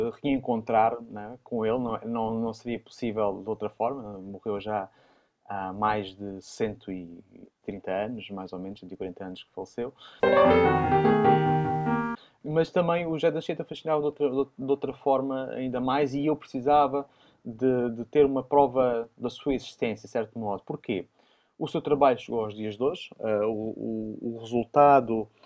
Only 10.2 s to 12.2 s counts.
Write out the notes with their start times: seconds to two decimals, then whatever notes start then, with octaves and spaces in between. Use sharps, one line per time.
10.23 G3 C5
10.32 C#5
10.37 D5
10.44 F2
10.50 A4
10.63 D#3 F#4
10.84 D#3
10.92 G4
11.04 A3 G#4
11.24 D#3 G4
11.46 D#3
11.65 D#3
11.86 A#3